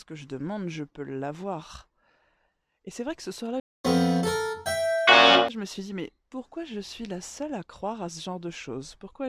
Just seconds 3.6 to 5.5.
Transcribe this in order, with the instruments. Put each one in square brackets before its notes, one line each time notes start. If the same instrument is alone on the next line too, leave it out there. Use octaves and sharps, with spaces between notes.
[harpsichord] F2 B3 C4
A4 A#4
E5 G5
[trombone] A#2 [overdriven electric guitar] C#4 F#4